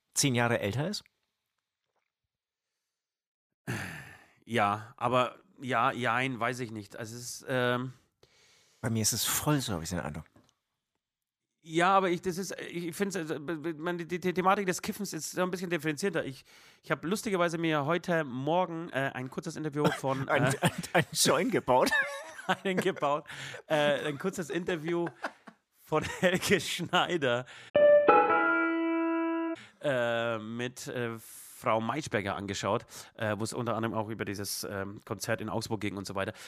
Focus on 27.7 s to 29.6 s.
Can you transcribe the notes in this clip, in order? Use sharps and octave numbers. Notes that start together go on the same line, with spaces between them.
D5
A4 B4 G#5 E6
E4 F6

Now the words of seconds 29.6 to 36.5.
äh, mit äh, Frau Maischberger angeschaut, äh, wo es unter anderem auch über dieses ähm, Konzert in Augsburg ging und so weiter.